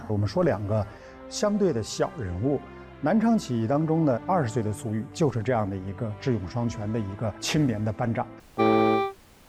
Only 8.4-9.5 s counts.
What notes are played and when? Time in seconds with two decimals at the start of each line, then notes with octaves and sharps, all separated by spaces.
8.59 A2 G4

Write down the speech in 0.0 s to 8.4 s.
我们说两个相对的小人物，南昌起义当中的二十岁的粟裕，就是这样的一个智勇双全的一个青年的班长，